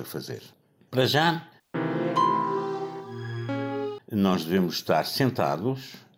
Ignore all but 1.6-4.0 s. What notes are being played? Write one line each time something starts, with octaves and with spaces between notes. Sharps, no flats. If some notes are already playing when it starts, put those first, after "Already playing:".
C3 D#3 E3 A3 F4 C5
G4 B5 C6
A#2 G#6
C#4 G#4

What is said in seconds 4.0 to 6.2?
nós devemos estar sentados,